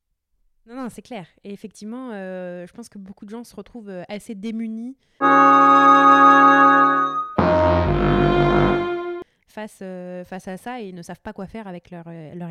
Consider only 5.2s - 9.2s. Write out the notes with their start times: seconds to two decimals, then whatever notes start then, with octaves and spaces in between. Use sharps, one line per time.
5.22 D#2 C#4 F4 F#4 C#5 D#6
7.38 F2 D#4
7.86 G1 F4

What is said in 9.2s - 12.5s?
face, euh, face à ça et ne savent pas quoi faire avec leur, euh, leur